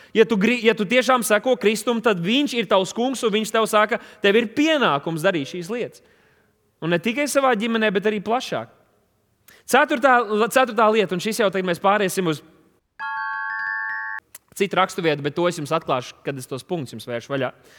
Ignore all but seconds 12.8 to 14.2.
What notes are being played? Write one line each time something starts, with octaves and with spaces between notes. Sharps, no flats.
A5 C#6 F6 G#6
G6
G#6
A6
G#6
A6
A#6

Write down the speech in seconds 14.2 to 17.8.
citu raksturvietu, bet to es jums atklāšu, kad es tos punktus jums vēršu vaļā.